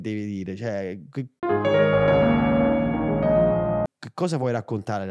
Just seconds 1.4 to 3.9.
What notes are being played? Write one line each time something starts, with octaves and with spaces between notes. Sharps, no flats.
F4
G#2 G#4
D#3 C#5
A#4
G#3 C#5
G#1 C#5
C#2 C#5
A#3
C#4
A#3
D#3
A#1
D#3
G#3
A#1 D#5
F3
A#1
F3